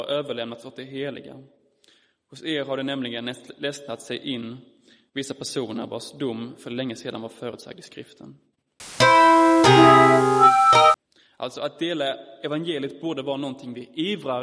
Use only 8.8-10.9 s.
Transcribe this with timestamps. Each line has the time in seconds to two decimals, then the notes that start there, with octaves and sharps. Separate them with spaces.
9.00 E4 C5
9.64 C3 G#4 A#4
9.76 E4
10.38 G5 E6
10.73 A#4 D#5